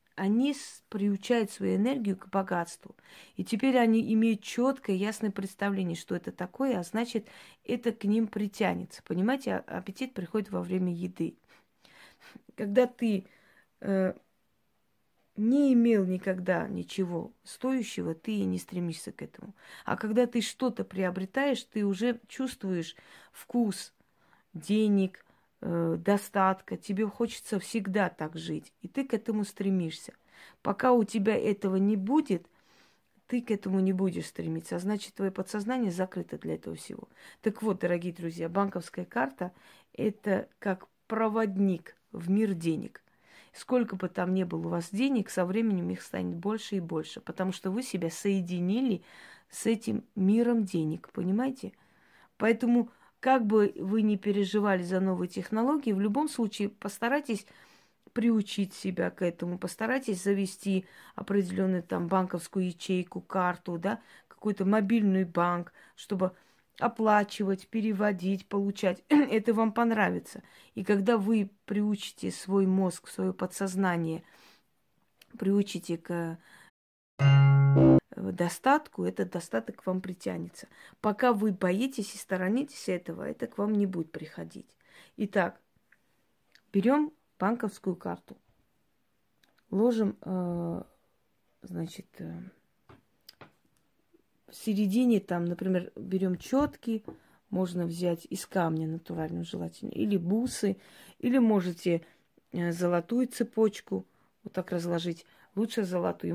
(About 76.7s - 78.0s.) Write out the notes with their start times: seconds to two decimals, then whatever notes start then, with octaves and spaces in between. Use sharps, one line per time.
77.19 C#3 F5
77.76 C2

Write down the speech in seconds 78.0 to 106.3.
достатку, этот достаток к вам притянется. Пока вы боитесь и сторонитесь этого, это к вам не будет приходить. Итак, берем банковскую карту, ложим, э, значит, э, в середине там, например, берем четки, можно взять из камня натуральную желательно, или бусы, или можете э, золотую цепочку вот так разложить. Лучше золотую.